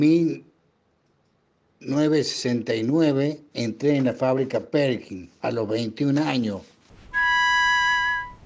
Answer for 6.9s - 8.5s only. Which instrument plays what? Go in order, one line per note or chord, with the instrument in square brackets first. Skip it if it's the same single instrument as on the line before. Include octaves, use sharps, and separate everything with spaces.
[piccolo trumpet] B5 [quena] G#6